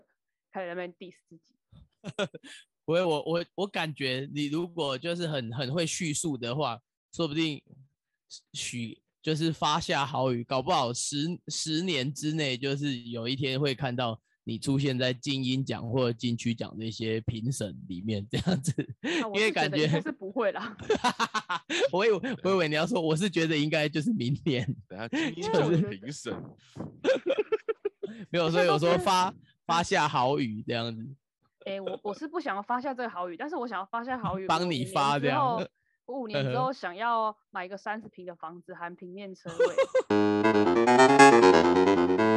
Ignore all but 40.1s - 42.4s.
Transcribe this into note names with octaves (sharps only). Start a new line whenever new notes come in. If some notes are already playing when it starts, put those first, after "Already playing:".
Already playing: G#2
A2
G#2
F2
A#2
B2
C3
C#3
C#3
A#2
F#2
E2
F2
F#2
G2
F2
F#2
A2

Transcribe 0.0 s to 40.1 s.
开始在那边 diss 自己。我我我我感觉你如果就是很很会叙述的话，说不定许就是发下好语，搞不好十十年之内，就是有一天会看到你出现在金鹰奖或者金曲奖那些评审里面这样子，啊、 因为感觉是不会啦。我以为我以为你要说，我是觉得应该就是明年 等下金鹰因为奖的我觉得评审，没有，所以我说发发下好语这样子。哎、我我是不想要发下这个好语，但是我想要发下好语，帮你发这样，我五年之后想要买一个三十平的房子，含平面车位，